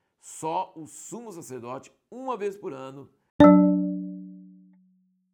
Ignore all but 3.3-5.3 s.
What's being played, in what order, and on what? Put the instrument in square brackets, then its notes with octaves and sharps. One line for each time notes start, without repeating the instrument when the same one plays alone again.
[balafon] F#3 D5 [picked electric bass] D4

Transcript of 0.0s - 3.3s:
só o sumo sacerdote, uma vez por ano,